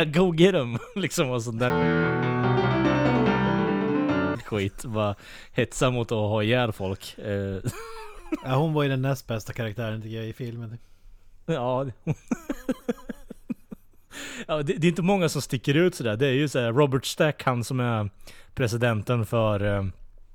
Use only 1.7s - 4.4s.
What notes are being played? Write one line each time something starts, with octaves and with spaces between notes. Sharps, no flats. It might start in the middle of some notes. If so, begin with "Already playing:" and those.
Already playing: E2 A4
E3
B2
B2
C2 G4
G4
C2
E4
C3 D4
D4
C2 B3
A3
C2 G3
E3
A3
D3 G3
A3
D3
C4
F#2 D4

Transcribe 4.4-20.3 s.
skit. Bara hetsa mot att ha ihjäl folk. Ehm, Ja, hon var ju den näst bästa karaktären tycker jag i filmen. Ja. det- ja det, det är inte många som sticker ut sådär. Det är ju såhär Robert Stack, han som är presidenten för eh,